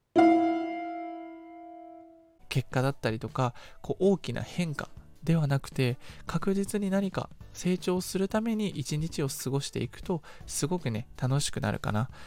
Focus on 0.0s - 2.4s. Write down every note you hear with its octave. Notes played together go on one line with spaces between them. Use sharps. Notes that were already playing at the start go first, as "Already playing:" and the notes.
E4 F5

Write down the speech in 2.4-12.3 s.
結果だったりとか、こう大きな変化ではなくて、確実に何か成長するために一日を過ごしていくと、すごくね、楽しくなるかな